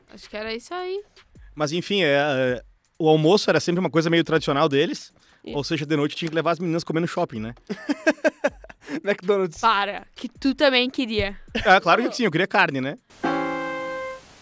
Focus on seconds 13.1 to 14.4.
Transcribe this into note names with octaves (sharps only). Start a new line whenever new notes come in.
E3 C#4 G4 C5